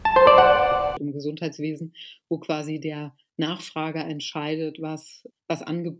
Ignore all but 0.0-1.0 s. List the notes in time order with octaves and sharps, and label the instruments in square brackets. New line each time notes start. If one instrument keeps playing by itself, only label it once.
[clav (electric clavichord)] A5
C5
D5
F#5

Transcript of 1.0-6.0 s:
im Gesundheitswesen, wo quasi der Nachfrager entscheidet, was, was ange,